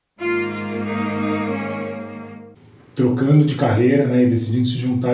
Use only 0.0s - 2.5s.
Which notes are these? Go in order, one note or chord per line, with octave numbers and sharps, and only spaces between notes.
G#2 D#3 A#3 F4
F4
D#4
D#4
C#4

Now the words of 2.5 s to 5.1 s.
trocando de carreira né, e decidindo se juntar.